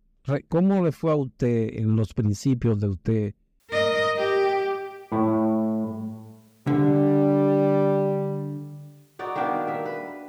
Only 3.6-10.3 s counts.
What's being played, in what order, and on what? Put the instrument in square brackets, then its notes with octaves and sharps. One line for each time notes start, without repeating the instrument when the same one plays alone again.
[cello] A#4 D#5
G4
[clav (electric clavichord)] A2 E4
[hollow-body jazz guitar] D3 [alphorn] G3
[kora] D#4 F#4 D5
D#3 A#3 B3 D4
A#3 E5
B4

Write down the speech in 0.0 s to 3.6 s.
¿cómo le fue a usted en los principios de usted?